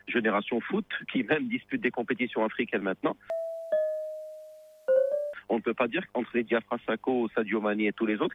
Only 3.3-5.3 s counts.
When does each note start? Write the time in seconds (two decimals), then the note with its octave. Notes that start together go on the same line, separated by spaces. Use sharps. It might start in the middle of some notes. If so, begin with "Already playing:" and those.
Already playing: E5
3.72 D#5
4.88 C5
4.96 C#5
5.12 D5